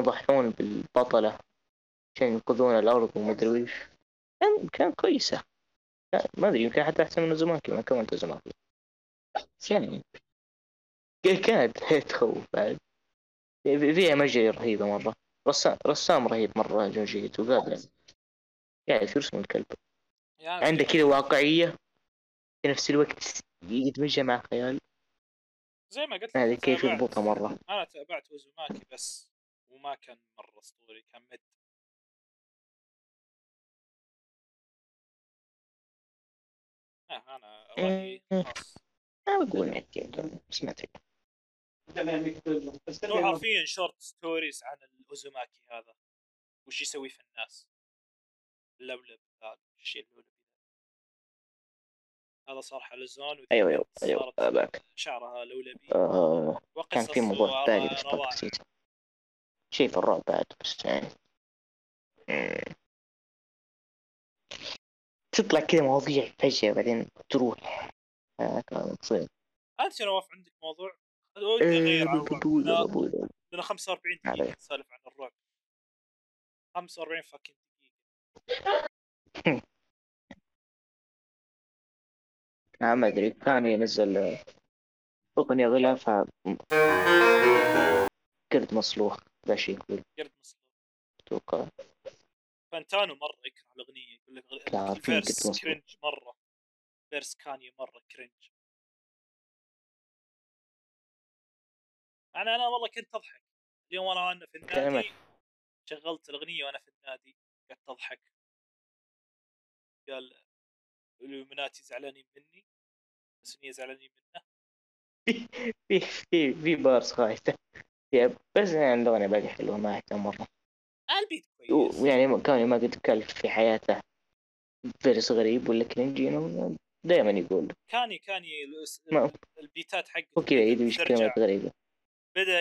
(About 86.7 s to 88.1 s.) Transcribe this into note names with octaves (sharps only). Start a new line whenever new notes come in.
D#3
F#2
F3
A#3
B2
D#4
E2
G2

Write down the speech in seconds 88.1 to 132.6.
قرد مصلوخ ذا شيء يقول. قرد مصلوب أتوقع. Fantano مرة يكره الأغنية. يقول لك ال verse. cringe مرة. verse Kanye مرة cringe أنا أنا والله كنت أضحك. اليوم وأنا وأنا في النادي. شغلت الأغنية وأنا في النادي قعدت أضحك. قال الومناتي زعلانين مني بس إني زعلانين منه. في في في بارس يب بس يعني الأغنية باقي حلوة ما أهتم مرة. البيت كويس. يعني كان ما قد كلف في حياته. فيروس غريب ولا كرنجي دائما يقول. كاني كاني البيتات حقته هو كذا يدري وش ترجع. كلمات غريبة. بدأ